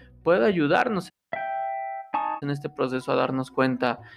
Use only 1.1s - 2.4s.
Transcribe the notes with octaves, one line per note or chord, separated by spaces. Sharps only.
E5 G5
D#4 G#5 A5 C#6 D#6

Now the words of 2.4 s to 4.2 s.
en este proceso a darnos cuenta